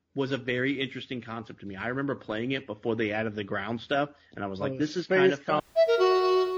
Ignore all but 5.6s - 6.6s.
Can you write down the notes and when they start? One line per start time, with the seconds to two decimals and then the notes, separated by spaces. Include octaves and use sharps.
5.76 E5
5.87 A#4
5.99 F#4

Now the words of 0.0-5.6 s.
was a very interesting concept to me. I remember playing it before they added the ground stuff, and I was like, "This is kind of fun.